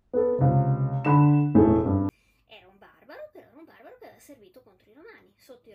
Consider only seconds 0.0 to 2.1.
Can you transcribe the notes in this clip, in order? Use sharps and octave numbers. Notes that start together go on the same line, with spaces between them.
B3 A4
C#2 C3
D3 B5 E7
E1 A2 A3 G#4
G2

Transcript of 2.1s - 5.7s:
Era un barbaro, però era un barbaro che aveva servito contro i romani, sotto i